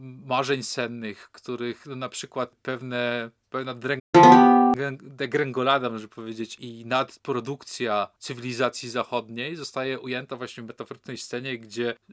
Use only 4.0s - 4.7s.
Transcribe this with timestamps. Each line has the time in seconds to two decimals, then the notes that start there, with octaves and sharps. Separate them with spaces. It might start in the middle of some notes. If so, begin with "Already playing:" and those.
4.14 F3
4.23 B3
4.32 G4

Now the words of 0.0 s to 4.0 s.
marzeń sennych, których no, na przykład pewne pewna